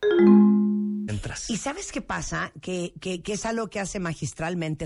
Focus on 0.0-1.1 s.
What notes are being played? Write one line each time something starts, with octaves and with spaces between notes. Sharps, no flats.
G#4
F4
G#3
C4